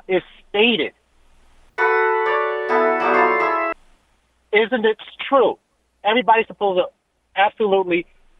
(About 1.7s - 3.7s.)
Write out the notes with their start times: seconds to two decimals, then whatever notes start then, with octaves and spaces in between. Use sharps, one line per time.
1.78 F#4 A4 B4 F#5
2.26 C#5 D5
2.69 B3 E4 A4 G#5
3.00 F#3 G3 B3
3.13 F4 C#5 C6
3.40 E4 G#4 E5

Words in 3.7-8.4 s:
isn't it true? Everybody's supposed to absolutely